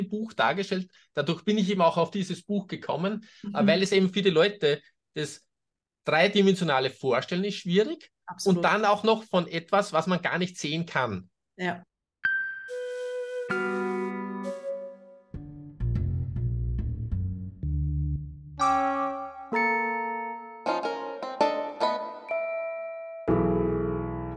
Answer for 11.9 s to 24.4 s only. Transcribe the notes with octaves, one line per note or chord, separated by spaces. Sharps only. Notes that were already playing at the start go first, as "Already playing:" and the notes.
G6
B4
G3 B3 F#4 F6
C#5
D3
A#1
F1
A#1
D1
F#2
D2 D3
C#4 G5 D6 E6
A#3 A4 A#5 A6 C#7
F3 C#4 D#4 F4
C#4 A#4
C4
D4 A4 D5 D#5
A3 B3 D#5 B5
E5 D7
B1 E3 G#4 A4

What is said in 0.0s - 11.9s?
dem Buch dargestellt. Dadurch bin ich eben auch auf dieses Buch gekommen, mhm. weil es eben für die Leute das dreidimensionale Vorstellen ist schwierig Absolut. und dann auch noch von etwas, was man gar nicht sehen kann. Ja.